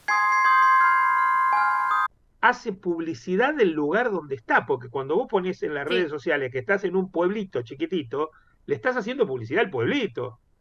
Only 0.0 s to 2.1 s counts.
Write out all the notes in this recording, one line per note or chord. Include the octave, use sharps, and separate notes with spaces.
G#5 C6 D#6 G#6 C7
G#6 C7
C6 D#6 G6 G#6
G#6 C7
B5 F6 G#6 C7
C6 F6
G#5 B5 F6
D#6 G6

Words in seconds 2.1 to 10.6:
hace publicidad del lugar donde está, porque cuando vos pones en las redes sociales que estás en un pueblito chiquitito, le estás haciendo publicidad al pueblito.